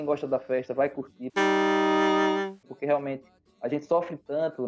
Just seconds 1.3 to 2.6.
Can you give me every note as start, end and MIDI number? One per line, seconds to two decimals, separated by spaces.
1.37 2.51 55
1.37 2.38 63